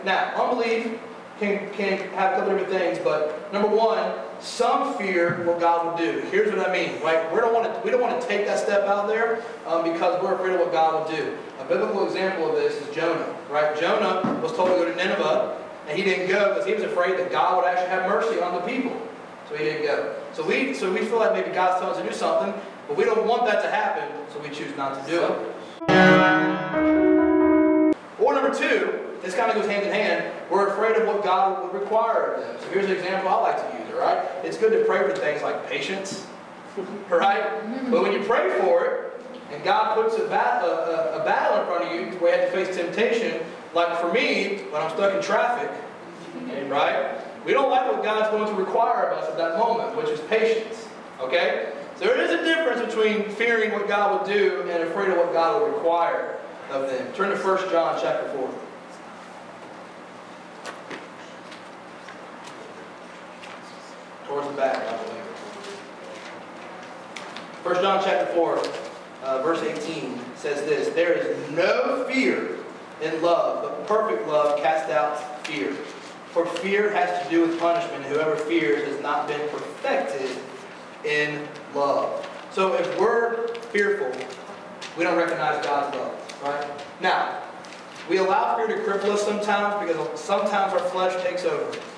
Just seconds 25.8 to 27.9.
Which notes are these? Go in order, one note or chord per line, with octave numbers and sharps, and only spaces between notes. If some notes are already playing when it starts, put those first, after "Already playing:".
Already playing: E4
D#3 F#3
D#4
F#4
E4
D#4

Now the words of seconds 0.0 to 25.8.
Now, unbelief can, can have a couple different things, but number one, some fear what God will do. Here's what I mean, right? We don't want to, we don't want to take that step out there um, because we're afraid of what God will do. A biblical example of this is Jonah, right? Jonah was told to go to Nineveh, and he didn't go because he was afraid that God would actually have mercy on the people. So he didn't go. So we, so we feel like maybe God's telling us to do something, but we don't want that to happen, so we choose not to do it.